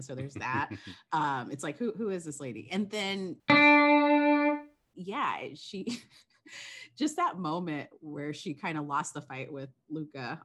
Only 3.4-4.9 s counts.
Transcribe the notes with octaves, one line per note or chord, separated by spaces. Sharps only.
D4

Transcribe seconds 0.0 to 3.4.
So there's that. um, it's like who who is this lady? And then